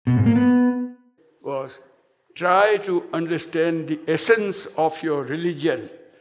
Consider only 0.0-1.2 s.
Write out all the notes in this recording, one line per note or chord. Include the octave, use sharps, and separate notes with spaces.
B2
G#2
A#3
B3